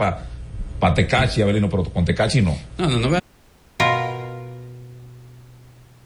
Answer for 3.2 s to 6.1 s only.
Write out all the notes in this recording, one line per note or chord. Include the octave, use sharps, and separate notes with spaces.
B2 F4 A#4